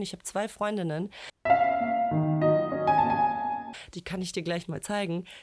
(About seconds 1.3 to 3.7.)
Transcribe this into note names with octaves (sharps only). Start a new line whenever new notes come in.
E5
C#4 F5
A#3
D#3
F#3 D#5
C#4
G#5
A#3 A5
G#5